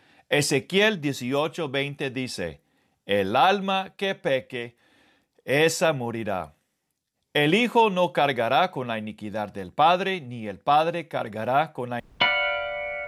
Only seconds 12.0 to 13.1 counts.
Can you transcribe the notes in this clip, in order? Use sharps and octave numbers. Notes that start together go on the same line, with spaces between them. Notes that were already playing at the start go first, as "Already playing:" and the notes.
B4 D5 F5 F#5 B5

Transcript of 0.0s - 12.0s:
Ezequiel 18:20 dice, El alma que peque, esa morirá. El Hijo no cargará con la iniquidad del Padre, ni el Padre cargará con la